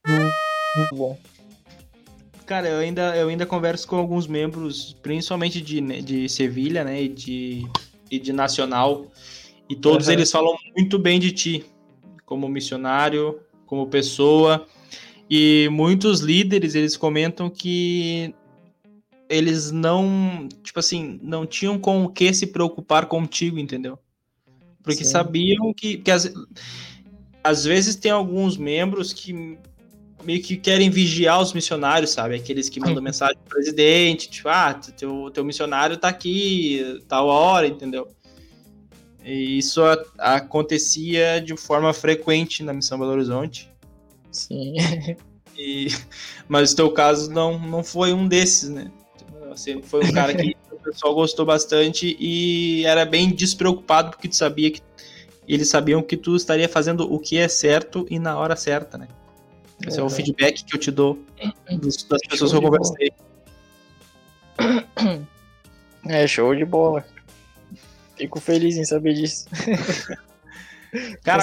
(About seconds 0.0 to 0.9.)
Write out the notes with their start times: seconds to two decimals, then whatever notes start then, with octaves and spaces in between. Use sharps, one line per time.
0.06 D#3 A4
0.18 D5
0.23 D#5
0.75 D#3